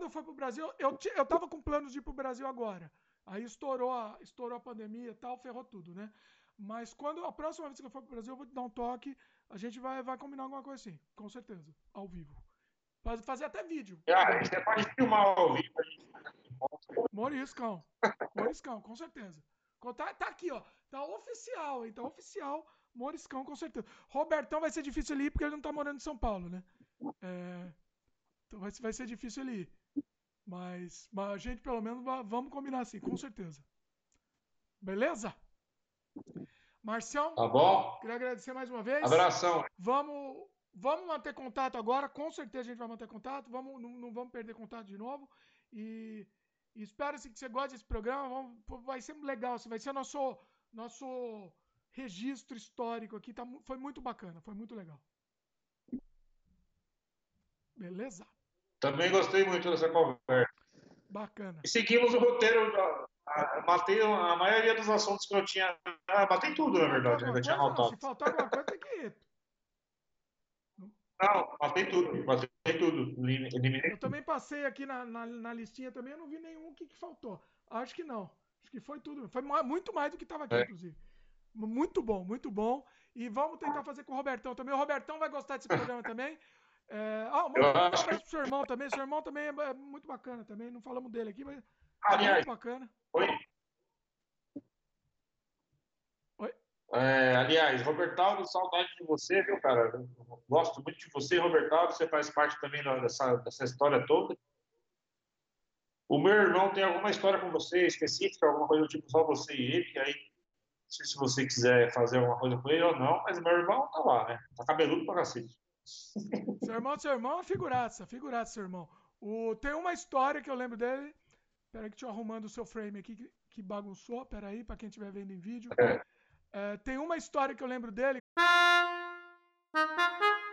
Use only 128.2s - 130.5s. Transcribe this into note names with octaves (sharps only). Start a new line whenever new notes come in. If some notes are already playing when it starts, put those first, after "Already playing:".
F4
D#4
F4
G#4